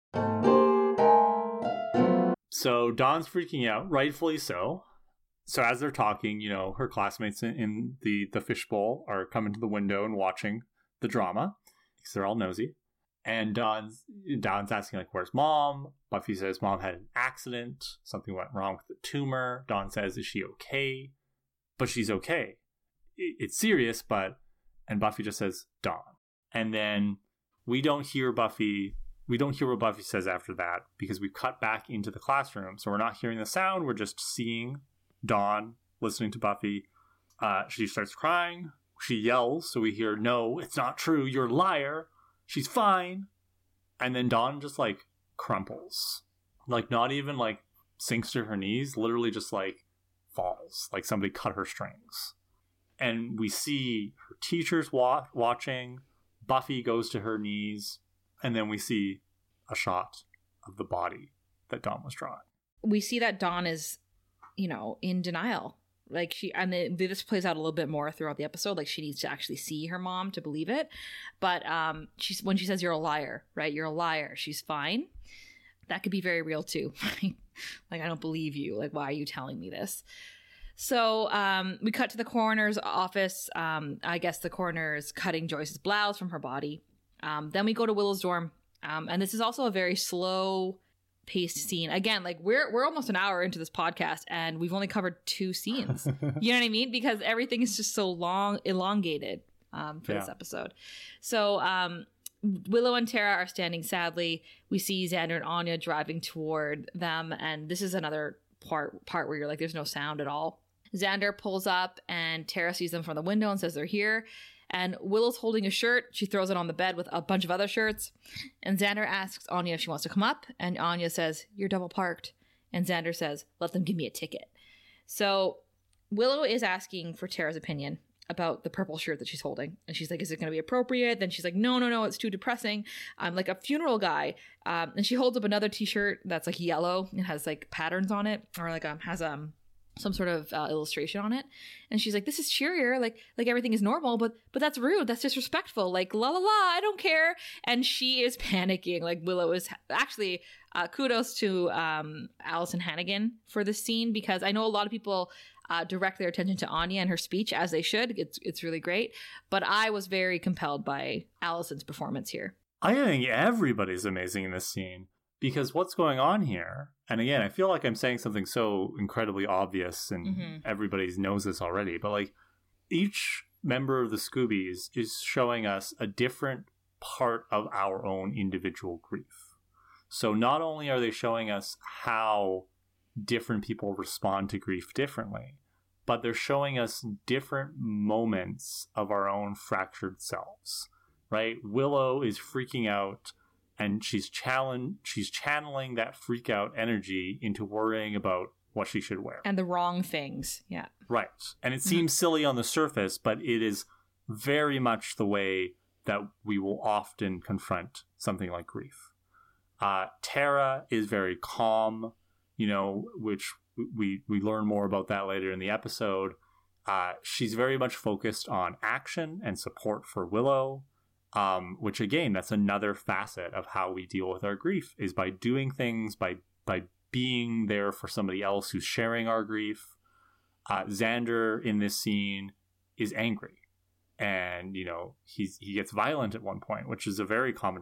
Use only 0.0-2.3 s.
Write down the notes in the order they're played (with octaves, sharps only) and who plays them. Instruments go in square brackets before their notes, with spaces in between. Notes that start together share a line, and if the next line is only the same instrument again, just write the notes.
[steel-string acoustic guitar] G#2 A3
A#3 G4 G#4 C5
G#3 A3 A#4 E5 G5 G#5
E5 F5
F3 F#3 G#3 A3 B3 F4